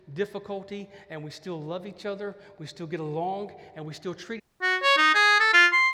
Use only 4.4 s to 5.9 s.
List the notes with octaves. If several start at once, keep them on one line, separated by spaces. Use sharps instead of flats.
F#4
C#5
D#4
G#4
A4
F4
C6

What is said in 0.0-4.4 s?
difficulty, and we still love each other, we still get along, and we still treat